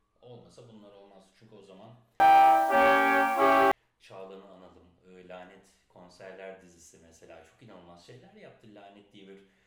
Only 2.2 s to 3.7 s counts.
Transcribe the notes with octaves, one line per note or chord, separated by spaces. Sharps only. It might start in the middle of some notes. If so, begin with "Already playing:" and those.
Already playing: E4 A#4 D5 G5
A#3 C#4 G4 C#5 G5
C#4 E4 G4